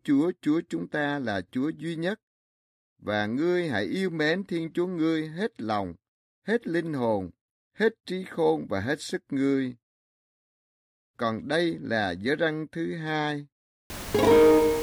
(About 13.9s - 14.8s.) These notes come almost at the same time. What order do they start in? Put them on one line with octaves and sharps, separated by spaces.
G#4 C#5 E4 A#4 D#4